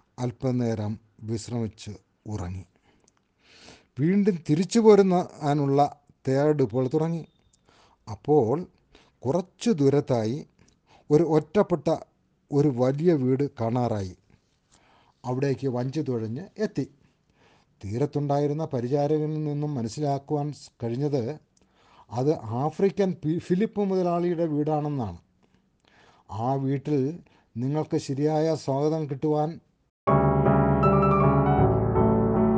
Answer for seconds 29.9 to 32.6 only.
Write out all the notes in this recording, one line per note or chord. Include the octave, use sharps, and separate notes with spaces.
D2 C#3 G3 C#6
D2 C#3 G3
D2 C#3 G3 E6
D6
E6
D6
D2 C#3 G3 C#6
F#5
A1 A2 F#3 A3
A1 A2 F#3 A3 A4
A2 F#3 A3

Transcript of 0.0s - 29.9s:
അല്പനേരം വിശ്രമിച്ച് ഉറങ്ങി. വീണ്ടും തിരിച്ചു പോരുന്നതിനുള്ള തയ്യാറെടുപ്പുകൾ തുടങ്ങി. അപ്പോൾ കുറച്ചു ദൂരത്തായി ഒരു ഒറ്റപ്പെട്ട ഒരു വലിയ വീട് കാണാറായി. അവിടേക്ക് വഞ്ചി തുഴഞ്ഞ് എത്തി. തീരത്തുണ്ടായിരുന്ന പരിചാരകനിൽ നിന്നും മനസ്സിലാക്കുവാൻ കഴിഞ്ഞത് അത് ആഫ്രിക്കൻ ഫിലിപ്പ് മുതലാളിയുടെ വീടാണെന്നാണ്. ആ വീട്ടിൽ നിങ്ങൾക്ക് ശരിയായ സ്വാഗതം കിട്ടുവാൻ